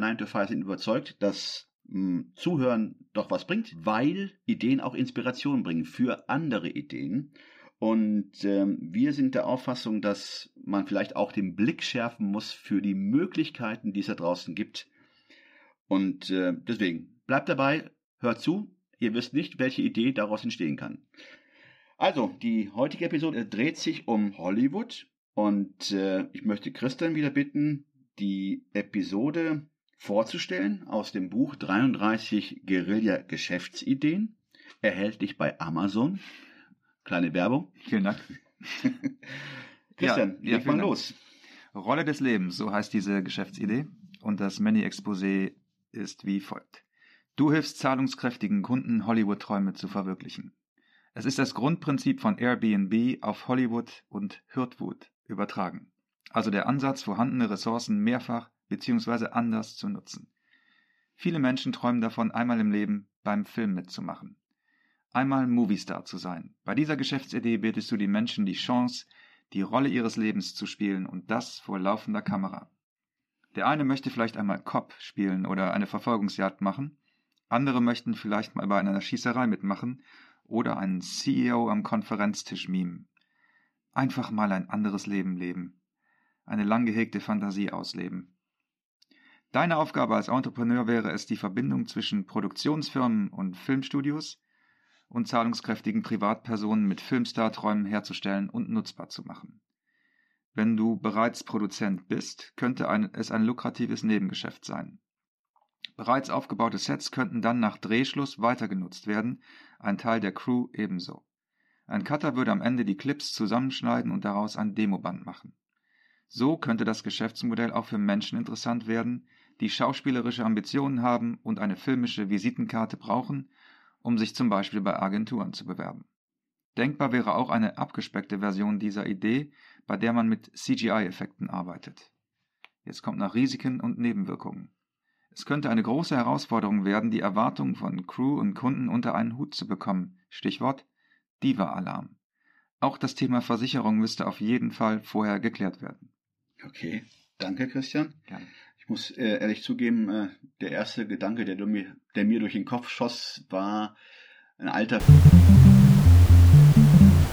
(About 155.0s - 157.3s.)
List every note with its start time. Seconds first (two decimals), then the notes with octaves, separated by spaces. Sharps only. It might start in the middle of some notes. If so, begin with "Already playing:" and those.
155.08 F2 D3
155.25 D3
155.32 F2 F3
155.49 G3
155.56 C3
155.65 G3
155.80 D3
156.05 F2
156.29 F2
156.53 D3
156.76 D3 A3
156.94 F3
157.00 F2 G3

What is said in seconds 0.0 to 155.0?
9 to 5 sind überzeugt, dass mh, Zuhören doch was bringt, weil Ideen auch Inspiration bringen für andere Ideen. Und ähm, wir sind der Auffassung, dass man vielleicht auch den Blick schärfen muss für die Möglichkeiten, die es da draußen gibt. Und äh, deswegen bleibt dabei, hört zu. Ihr wisst nicht, welche Idee daraus entstehen kann. Also, die heutige Episode dreht sich um Hollywood und äh, ich möchte Christian wieder bitten, die Episode vorzustellen aus dem Buch 33 Guerilla Geschäftsideen, erhältlich bei Amazon. Kleine Werbung. Vielen Dank. Christian, Ja, ja, leg mal vielen Dank. los. Rolle des Lebens, so heißt diese Geschäftsidee. Und das Mini-Exposé ist wie folgt. Du hilfst zahlungskräftigen Kunden, Hollywood-Träume zu verwirklichen. Es ist das Grundprinzip von Airbnb auf Hollywood und Hurtwood übertragen. Also der Ansatz, vorhandene Ressourcen mehrfach bzw. anders zu nutzen. Viele Menschen träumen davon, einmal im Leben beim Film mitzumachen. Einmal Moviestar zu sein. Bei dieser Geschäftsidee bietest du den Menschen die Chance, die Rolle ihres Lebens zu spielen und das vor laufender Kamera. Der eine möchte vielleicht einmal Cop spielen oder eine Verfolgungsjagd machen, andere möchten vielleicht mal bei einer Schießerei mitmachen oder einen CEO am Konferenztisch mimen. Einfach mal ein anderes Leben leben. Eine lang gehegte Fantasie ausleben. Deine Aufgabe als Entrepreneur wäre es, die Verbindung zwischen Produktionsfirmen und Filmstudios und zahlungskräftigen Privatpersonen mit Filmstar-Träumen herzustellen und nutzbar zu machen. Wenn du bereits Produzent bist, könnte ein, es ein lukratives Nebengeschäft sein. Bereits aufgebaute Sets könnten dann nach Drehschluss weiter genutzt werden, ein Teil der Crew ebenso. Ein Cutter würde am Ende die Clips zusammenschneiden und daraus ein Demoband machen. So könnte das Geschäftsmodell auch für Menschen interessant werden, die schauspielerische Ambitionen haben und eine filmische Visitenkarte brauchen, um sich zum Beispiel bei Agenturen zu bewerben. Denkbar wäre auch eine abgespeckte Version dieser Idee, bei der man mit CGI-Effekten arbeitet. Jetzt kommt nach Risiken und Nebenwirkungen. Es könnte eine große Herausforderung werden, die Erwartungen von Crew und Kunden unter einen Hut zu bekommen. Stichwort Diva-Alarm. Auch das Thema Versicherung müsste auf jeden Fall vorher geklärt werden. Okay, danke Christian. Gerne. Ich muss äh, ehrlich zugeben, äh, der erste Gedanke, der, mir durch den Kopf schoss, war ein alter